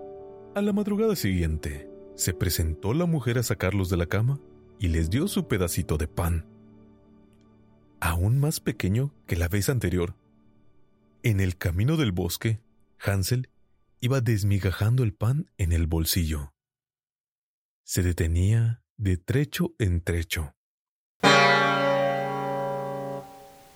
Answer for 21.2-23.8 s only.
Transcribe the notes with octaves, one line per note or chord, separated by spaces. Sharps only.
C#3 G3 A#3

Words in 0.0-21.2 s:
A la madrugada siguiente, se presentó la mujer a sacarlos de la cama y les dio su pedacito de pan, aún más pequeño que la vez anterior. En el camino del bosque, Hansel iba desmigajando el pan en el bolsillo. Se detenía de trecho en trecho.